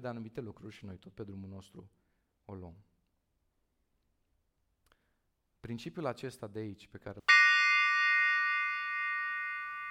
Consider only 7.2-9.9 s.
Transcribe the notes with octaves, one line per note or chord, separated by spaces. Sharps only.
D6 F#6 A#6 C7 C#7 D#7